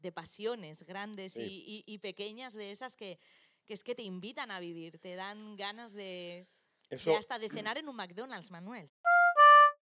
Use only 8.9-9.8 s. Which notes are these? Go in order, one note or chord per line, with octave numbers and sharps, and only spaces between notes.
F5
D5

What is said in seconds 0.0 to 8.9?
pasiones grandes y, pequeñas, de esas que, es que te invitan a vivir, te dan ganas de, de hasta de cenar en un McDonald's, Manuel.